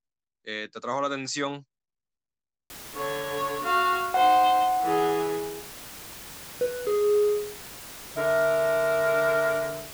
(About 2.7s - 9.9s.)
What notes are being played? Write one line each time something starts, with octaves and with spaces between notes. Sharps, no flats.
D3 C#5
F#4 F5
D#4 C5 F#5
E3 G#4
B4
G#4
D3 A#4 E5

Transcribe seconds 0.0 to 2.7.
eh, te atrajo la atención?